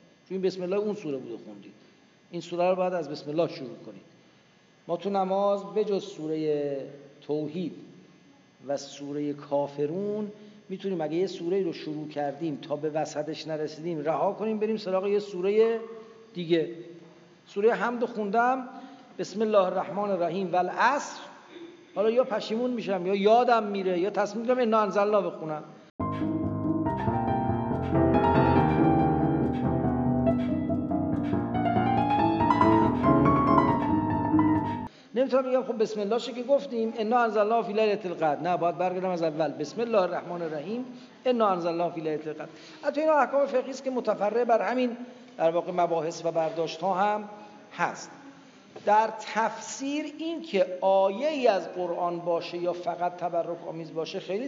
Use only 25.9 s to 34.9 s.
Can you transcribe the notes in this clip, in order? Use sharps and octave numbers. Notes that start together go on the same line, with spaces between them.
G#1 C6
G#2 E3
G#1
G#2 E3
C2 A#5
A5
A#2
G5
C2 G5
A#2
F1
E2 C3 E3
F1 G#5
A#5
E2 C3 E3 A5
G#5
D#2 G5
G5
C#3 E3
G5
D#2 G5
C#3 E3
E1
E2 C3
E1 F#5
E2 C3
G1 E5
F#2 D#3 D#5
G1 E5
F#2 D#3 F5
A#1
A#2
A#1 F#5
F5
A#2 F#5
G5
A#1 G#5
G#5
A2 E3 A5
A#1 A#5
B5
A2 E3 B5
A#5
E1
D2 C#3 E3 C6
E1 C#6
C#6
D2 C#3 E3 C6
B5
A#1 A#5
A5
G#2 D#3
A#1 A5
A5
G#2 D#3
B5
A#5
G1 A5
A#5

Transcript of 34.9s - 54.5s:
نمی‌تونم بگم خب بسم الله که گفتیم. انا انزلنا فی لیله القدر نه باید برگردم از اول. بسم الله الرحمن الرحیم. انا انزلنا فی لیله القدر البته این احکام فقهی است که متفرع بر همین در واقع مباحث و برداشت ها هم هست. در تفسیر این که آیه ای از قرآن باشه یا فقط تبرک آمیز باشه خیلی